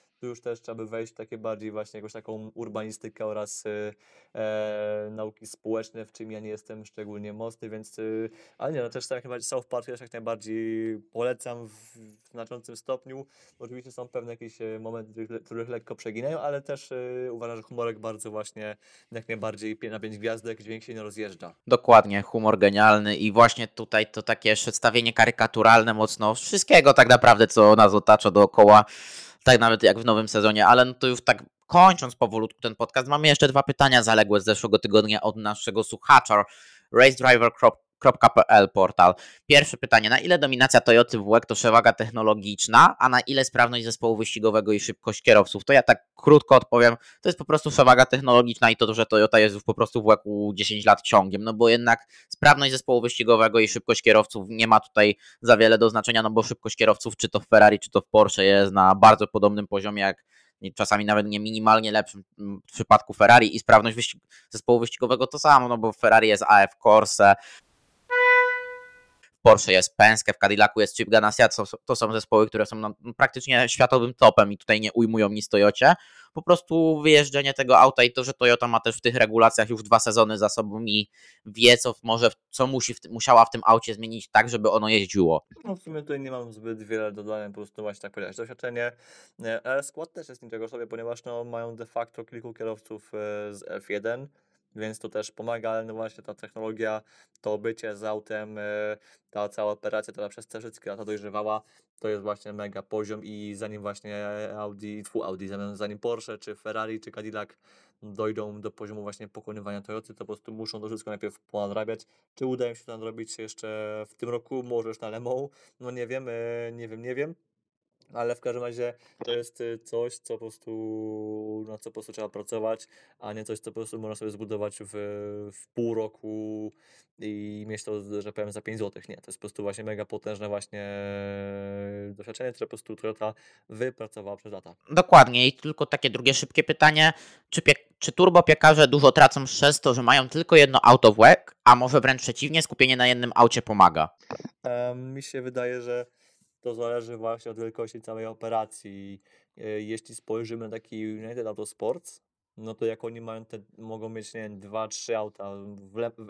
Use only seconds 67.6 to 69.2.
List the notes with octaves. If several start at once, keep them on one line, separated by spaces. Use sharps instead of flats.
B4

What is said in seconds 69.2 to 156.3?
Porsche jest Penske, w Cadillacu jest Chip Ganassi, to, to są zespoły, które są no, praktycznie światowym topem i tutaj nie ujmują nic Toyocie. Po prostu wyjeżdżenie tego auta i to, że Toyota ma też w tych regulacjach już dwa sezony za sobą i wie, co może, co musi w, musiała w tym aucie zmienić tak, żeby ono jeździło. No w sumie tutaj nie mam zbyt wiele dodania, po prostu właśnie tak powiedziałeś. Doświadczenie, ale skład też jest niczego sobie, ponieważ no, mają de facto kilku kierowców e, z F1, więc to też pomaga, ale no właśnie ta technologia, to bycie z autem, e, ta cała operacja, która przez te wszystkie lata dojrzewała, to jest właśnie mega poziom i zanim właśnie Audi, tfu Audi, zanim Porsche, czy Ferrari, czy Cadillac dojdą do poziomu właśnie pokonywania Toyoty, to po prostu muszą to wszystko najpierw ponadrabiać. Czy uda im się to nadrobić jeszcze w tym roku, może już na Le Mans? No nie wiem, e, nie wiem, nie wiem ale w każdym razie to jest y, coś, co po prostu, na co po prostu trzeba pracować, a nie coś, co po prostu można sobie zbudować w, w pół roku i mieć to, że powiem, za 5 zł. Nie, to jest po prostu właśnie mega potężne właśnie doświadczenie, które po prostu Toyota wypracowała przez lata. Dokładnie i tylko takie drugie szybkie pytanie, czy, pie czy turbopiekarze dużo tracą przez to, że mają tylko jedno auto w łeb, a może wręcz przeciwnie, skupienie na jednym aucie pomaga? Mi się wydaje, że to zależy właśnie od wielkości całej operacji. E, jeśli spojrzymy na taki United Autosports, no to jak oni mają te, mogą mieć, nie wiem, dwa, trzy auta, w, w